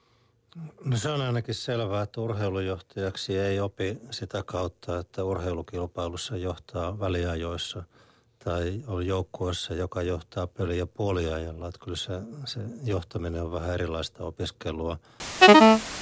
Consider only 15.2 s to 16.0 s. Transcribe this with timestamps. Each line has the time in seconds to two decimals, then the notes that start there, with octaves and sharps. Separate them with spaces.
15.42 F#4
15.48 G#3
15.54 D#4
15.61 A3